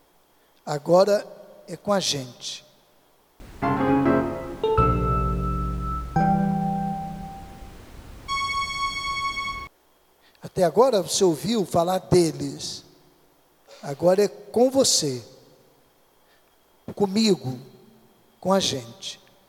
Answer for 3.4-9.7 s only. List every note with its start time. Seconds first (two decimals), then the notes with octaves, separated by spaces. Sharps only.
3.62 C2 C#3 F5 A5 C6
3.77 C4 C#4 G#4
3.88 C#3 G#5
4.05 A#2 C#3 F3 C4 C5 E5
4.64 A4
4.78 A#1 C3 E6
6.16 E3 G3 G5
8.28 C#6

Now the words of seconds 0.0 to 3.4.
agora é com a gente.